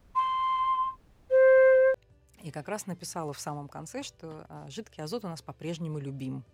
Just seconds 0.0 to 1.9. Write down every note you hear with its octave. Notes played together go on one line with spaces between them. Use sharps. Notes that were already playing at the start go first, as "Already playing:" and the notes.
C6
C5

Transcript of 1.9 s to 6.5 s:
И как раз написала в самом конце, что а, жидкий азот у нас по-прежнему любим.